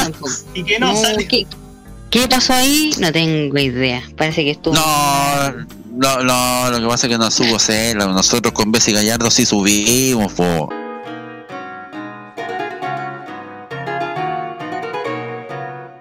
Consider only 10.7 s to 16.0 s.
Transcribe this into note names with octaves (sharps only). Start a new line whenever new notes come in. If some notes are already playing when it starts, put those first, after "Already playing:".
Already playing: A#3 D#4 G#4 B4
B2 A#3 D#4
G#2 F#3 C#4
B2 G#3 D#4
A#2 G#3 C#4 F4 F#4 A#4
F#4 A#4
F4 G#4
F#4
C#3 G#3 C#4 F4 F#4
F#4
G#2 F#3 B3 D#4
F2 C#3 A#4
F4 G#4
F4 G#4
F#2 D#3 A#3 F4 F#4
A#2 F3 B3 D#4 F4
F#4
F#4 A#4
G#4 B4
B2 F#3 A#3 D#4 A#4 C#5
C#3 F#3 B3 F4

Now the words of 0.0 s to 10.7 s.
tampoco. Y que no, No, sale. ¿qué, qué pasó ahí? No tengo idea. Parece que estuvo. No, no, no, lo que pasa es que no subo hacerla. Nosotros con Bessie Gallardo sí subimos, po.